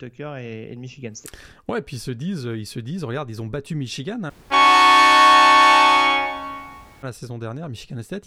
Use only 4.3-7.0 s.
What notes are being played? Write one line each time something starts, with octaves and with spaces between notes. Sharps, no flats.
C#4 D#4 F#4 A5 C#6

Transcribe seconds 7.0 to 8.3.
la saison dernière, Michigan State.